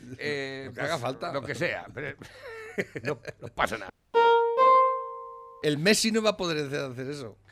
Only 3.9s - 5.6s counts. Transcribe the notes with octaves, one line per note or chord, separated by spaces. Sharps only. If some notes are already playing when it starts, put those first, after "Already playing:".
A#4
C5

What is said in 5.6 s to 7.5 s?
El Messi no va a poder hacer eso.